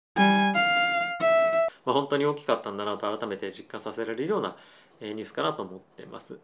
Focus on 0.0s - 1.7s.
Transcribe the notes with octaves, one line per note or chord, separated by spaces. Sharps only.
G3 G#5
F5
E5